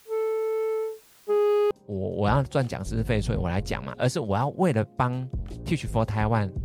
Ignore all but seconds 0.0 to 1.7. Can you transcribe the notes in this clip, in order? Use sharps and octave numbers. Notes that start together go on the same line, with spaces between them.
A4
G#4